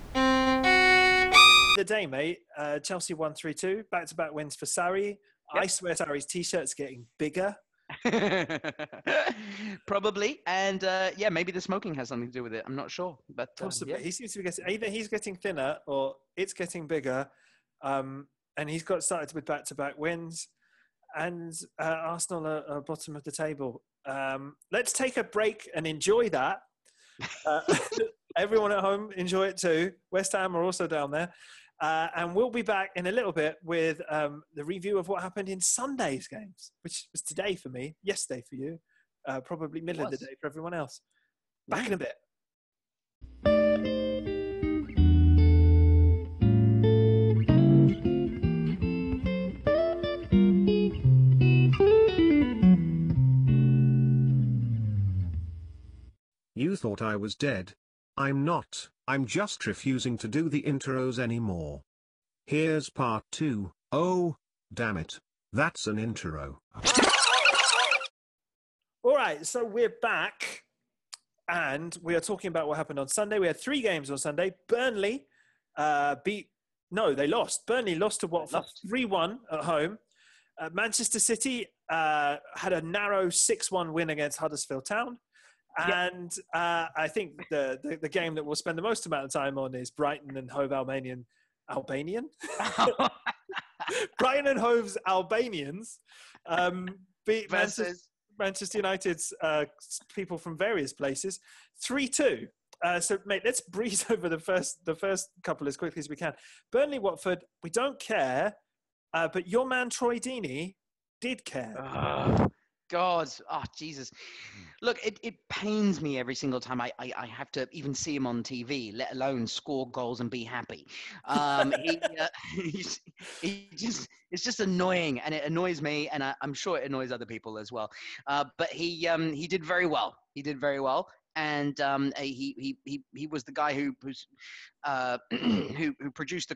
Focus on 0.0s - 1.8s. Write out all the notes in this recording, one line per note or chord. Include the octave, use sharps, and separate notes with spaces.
C4
F#4
D6 D#6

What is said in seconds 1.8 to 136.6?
the day, mate, uh, Chelsea won three two, back to back wins for Sarri. I swear Sarri's t-shirt's getting bigger. probably, and uh, yeah, maybe the smoking has something to do with it. I'm not sure, but um, Possibly, yeah. he seems to be getting either he's getting thinner or it's getting bigger. Um, and he's got started with back-to-back wins, and uh, Arsenal are, are bottom of the table. Um, let's take a break and enjoy that. Uh, everyone at home enjoy it too. West Ham are also down there. Uh, and we'll be back in a little bit with um, the review of what happened in Sunday's games, which was today for me, yesterday for you, uh, probably middle of the day for everyone else. Back in a bit. You thought I was dead. I'm not, I'm just refusing to do the intros anymore. Here's part two. Oh, damn it. That's an intro. All right, so we're back, and we are talking about what happened on Sunday. We had three games on Sunday. Burnley uh, beat, no, they lost. Burnley lost to Watford lost. 3 1 at home. Uh, Manchester City uh, had a narrow 6 1 win against Huddersfield Town. And uh, I think the, the, the game that we'll spend the most amount of time on is Brighton and Hove Albanian. Albanian? Brighton and Hove's Albanians um, beat Manchester, Versus Manchester United's uh, people from various places, three two. Uh, so, mate, let's breeze over the first the first couple as quickly as we can. Burnley, Watford, we don't care, uh, but your man Troy Deeney did care. Ugh, God, oh Jesus! Look, it, it pains me every single time I, I, I have to even see him on TV, let alone score goals and be happy. Um, he, uh, he just it's just annoying, and it annoys me, and I, I'm sure it annoys other people as well. Uh, but he um, he did very well. He did very well. And um, he, he, he, he was the guy who who's, uh, who who produced the